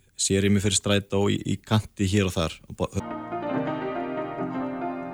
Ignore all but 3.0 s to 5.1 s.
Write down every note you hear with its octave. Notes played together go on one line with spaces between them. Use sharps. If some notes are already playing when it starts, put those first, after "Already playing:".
Already playing: A#2 F3 D#4
D#4
F4
D4
C4
C3 D#3 D4
D#4
G4
F4
D#4
C3 F3 D#4
C4
D4
F4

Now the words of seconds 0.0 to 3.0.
sér rými fyrir stræta og í, í kanti hér og þar